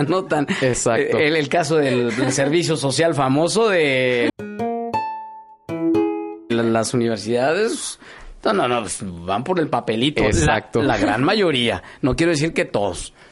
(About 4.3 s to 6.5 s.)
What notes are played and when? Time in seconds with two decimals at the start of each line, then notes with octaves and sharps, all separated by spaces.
4.39 G#3
4.59 A#3
4.94 A5
5.69 E3
5.94 G#4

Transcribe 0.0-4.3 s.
anotan. Exacto. El, el caso del, del servicio social famoso de